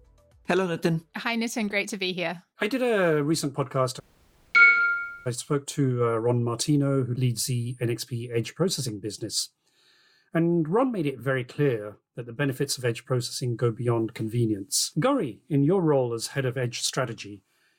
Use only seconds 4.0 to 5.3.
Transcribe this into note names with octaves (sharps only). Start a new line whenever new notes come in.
F6 C#7